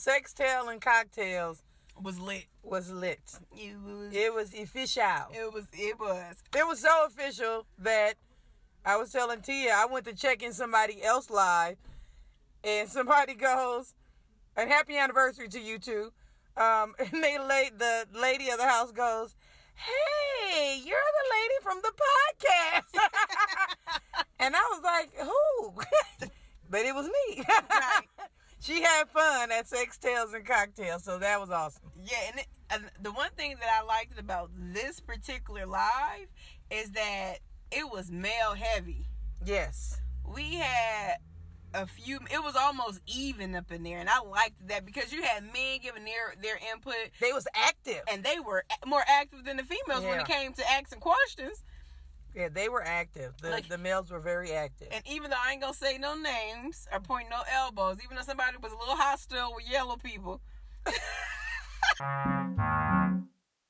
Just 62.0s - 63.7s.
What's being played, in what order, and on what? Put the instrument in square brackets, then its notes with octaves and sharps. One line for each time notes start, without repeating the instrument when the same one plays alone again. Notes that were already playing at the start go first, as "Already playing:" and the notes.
Already playing: [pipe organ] C#3
[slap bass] F#3 C4
[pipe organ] D#2 D#3 [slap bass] G#2
[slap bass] F#3 C4